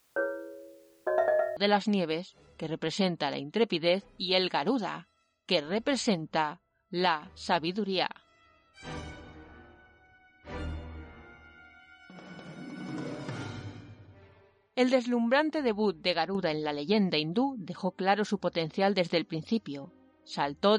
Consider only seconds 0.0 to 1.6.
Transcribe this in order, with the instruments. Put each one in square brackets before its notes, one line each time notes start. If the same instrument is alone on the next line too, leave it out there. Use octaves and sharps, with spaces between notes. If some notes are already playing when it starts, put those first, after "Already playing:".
[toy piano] E4 G#4 B4 C#5
F#4 C#5 D#5
E5
D#5
E5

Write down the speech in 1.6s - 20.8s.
de las nieves, que representa la intrepidez, y el garuda, que representa la sabiduría. El deslumbrante debut de Garuda en la leyenda hindú dejó claro su potencial desde el principio. Saltó